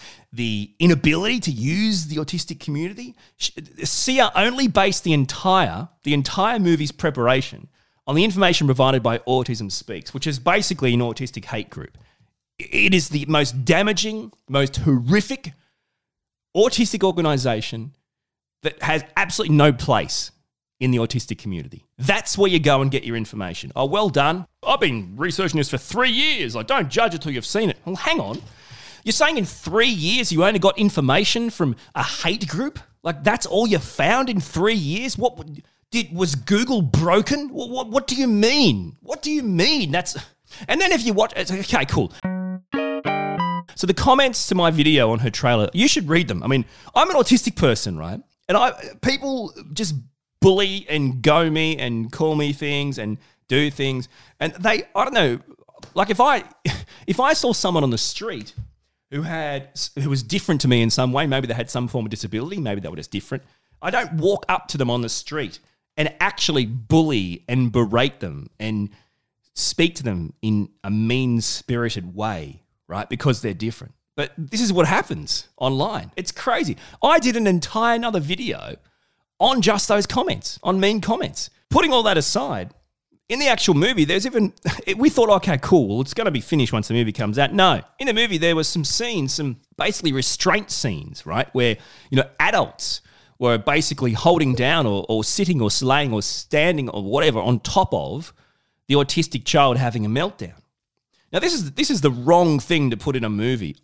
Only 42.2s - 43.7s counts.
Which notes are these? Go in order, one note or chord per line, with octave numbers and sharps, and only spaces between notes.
F#3
C#4 A#4 D#5
D3 G3 E4 D#5 G5
F3 B5